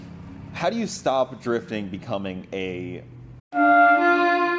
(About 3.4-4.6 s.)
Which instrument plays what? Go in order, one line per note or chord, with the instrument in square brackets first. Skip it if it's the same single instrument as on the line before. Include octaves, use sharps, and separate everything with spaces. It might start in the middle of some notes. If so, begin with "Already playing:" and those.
[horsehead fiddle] D4 [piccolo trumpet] F5
[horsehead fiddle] F4